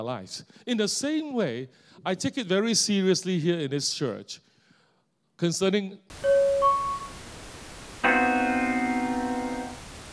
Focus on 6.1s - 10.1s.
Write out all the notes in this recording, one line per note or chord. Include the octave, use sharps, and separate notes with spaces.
C#5
C#6
B3 C4 D#4 F4 F#4